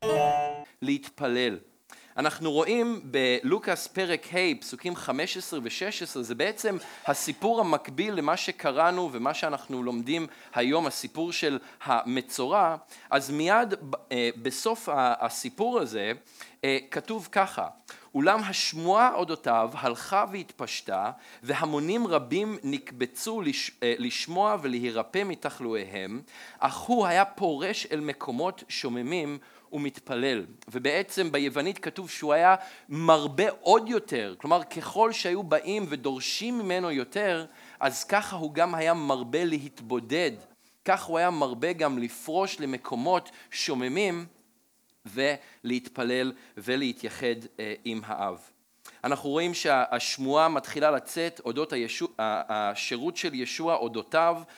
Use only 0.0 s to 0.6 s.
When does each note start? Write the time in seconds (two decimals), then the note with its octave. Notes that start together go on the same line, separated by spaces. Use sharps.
0.02 A3
0.09 D#4
0.15 D3